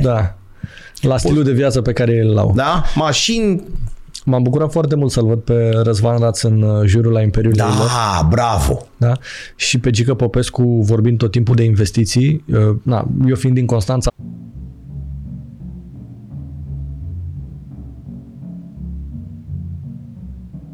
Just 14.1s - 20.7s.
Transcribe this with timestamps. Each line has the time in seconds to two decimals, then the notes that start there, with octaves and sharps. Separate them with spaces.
14.19 A#2 F3 A#3 C#4
14.53 C2 C3 F#3
14.89 C#2 C#3 G#3
15.24 A#2 F#3 A#3
15.60 C2 C3 F3 C4
15.94 A#2 G#3 C#4
16.30 D#2 C#3 G#3 C#4
16.65 C#2 C#3 G#3 C4
17.00 F2 C#3 F#3
17.35 C2 C3 D#3 G#3
17.71 C2 A#2 F#3 C#4
18.06 C3 F#3 A#3 C#4
18.41 C3 F3 G#3 C#4
18.76 C#2 C#3 F3 G#3
19.12 F#2 D#3 A#3
19.47 F2 C#3 F3
19.82 A#2 F#3 A#3
20.16 C2 A#2 F#3
20.53 D#3 F#3 C#4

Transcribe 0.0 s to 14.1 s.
Da. La stilul de viață pe care îl au. Da? Mașini, M-am bucurat foarte mult să-l văd pe Răzvan Raț în uh, jurul la Imperiul Leilor. da, bravo. Da? Și pe Gică Popescu vorbind tot timpul de investiții, uh, na, eu fiind din Constanța